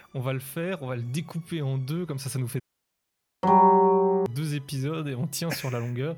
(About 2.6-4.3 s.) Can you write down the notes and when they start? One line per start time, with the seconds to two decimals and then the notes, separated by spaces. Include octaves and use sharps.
3.43 F#3 G3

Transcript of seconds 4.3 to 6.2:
deux épisodes et on tient sur la longueur.